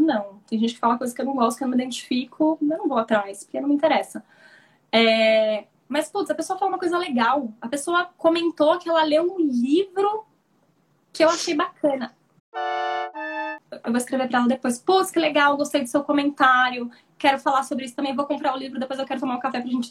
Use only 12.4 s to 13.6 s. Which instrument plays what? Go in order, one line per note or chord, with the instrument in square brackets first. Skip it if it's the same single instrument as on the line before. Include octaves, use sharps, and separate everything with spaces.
[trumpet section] F4 A4 D5 F#5
D#4 A5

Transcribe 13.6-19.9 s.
Eu vou escrever para ela depois, pô, que legal, gostei do seu comentário, quero falar sobre isso também, vou comprar o livro, depois eu quero tomar um café pra gente